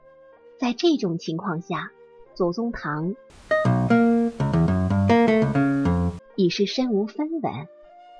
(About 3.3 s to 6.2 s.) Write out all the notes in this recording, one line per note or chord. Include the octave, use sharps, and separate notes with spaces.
D#5
B1
A#3
C#2
E2
F#2
G2
A#3
A3
C#2
C#3
F2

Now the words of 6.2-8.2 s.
已是身无分文，